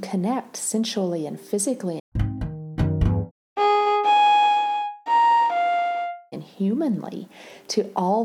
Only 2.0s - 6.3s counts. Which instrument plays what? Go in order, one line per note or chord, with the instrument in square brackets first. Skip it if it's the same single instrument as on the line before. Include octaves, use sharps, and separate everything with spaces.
[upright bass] G#2 C4
D#3
F#2 D#3
E2 G2
[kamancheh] G#4
G#5
A#5
F5